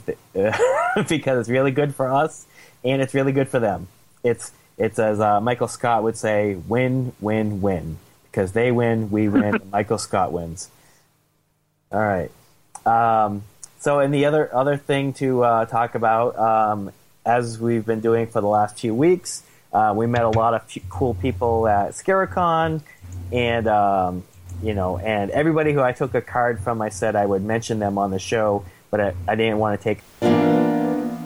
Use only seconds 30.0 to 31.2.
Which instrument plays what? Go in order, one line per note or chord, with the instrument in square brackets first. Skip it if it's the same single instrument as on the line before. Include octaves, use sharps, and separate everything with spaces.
[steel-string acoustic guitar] E3 A#3 B3 D4 F4 D5